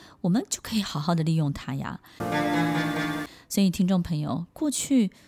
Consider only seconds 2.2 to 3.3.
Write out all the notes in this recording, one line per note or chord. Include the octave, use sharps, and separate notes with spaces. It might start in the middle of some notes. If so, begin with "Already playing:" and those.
Already playing: A#2 F3 A3 D4 F4
D3
E3
D#3
D#3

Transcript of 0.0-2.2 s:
我们就可以好好的利用它呀。